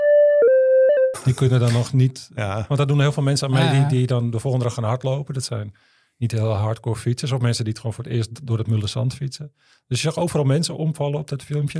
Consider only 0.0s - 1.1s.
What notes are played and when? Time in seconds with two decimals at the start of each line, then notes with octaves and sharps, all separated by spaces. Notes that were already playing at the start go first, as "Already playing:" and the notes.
Already playing: D5
0.42 A#4
0.48 C5
0.89 D5
0.97 C5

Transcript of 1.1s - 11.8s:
Die kunnen dan nog niet... Ja. Want daar doen heel veel mensen aan mee Ja, die, die dan de volgende dag gaan hardlopen. Dat zijn niet heel hardcore fietsers. Of mensen die het gewoon voor het eerst door het Mullenzand fietsen. Dus je zag overal mensen omvallen op dat filmpje.